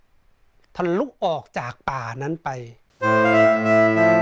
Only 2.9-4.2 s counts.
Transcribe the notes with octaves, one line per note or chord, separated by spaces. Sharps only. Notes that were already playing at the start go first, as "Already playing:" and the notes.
A2 C5
F5
E5
A2
E5
F3 E5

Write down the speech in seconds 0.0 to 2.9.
ทะลุออกจากป่านั้นไป